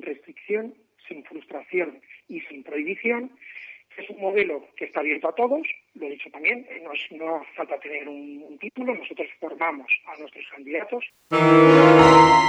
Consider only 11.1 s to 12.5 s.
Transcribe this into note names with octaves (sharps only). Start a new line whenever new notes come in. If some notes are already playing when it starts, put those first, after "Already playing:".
D#3 E3
C#4 F4
A#5 C6 B6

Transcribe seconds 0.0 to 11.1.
restricción, sin frustración y sin prohibición. Es un modelo que está abierto a todos, lo he dicho también, eh, no, no hace falta tener un, título, nosotros formamos a nuestros candidatos